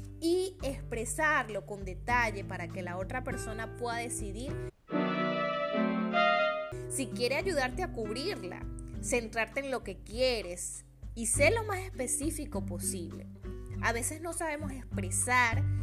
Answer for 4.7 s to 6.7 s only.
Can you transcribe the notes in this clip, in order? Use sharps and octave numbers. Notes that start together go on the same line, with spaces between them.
D#3 F#3 B3 D4 D5 E5
F#3 A3 C4
D#5 F5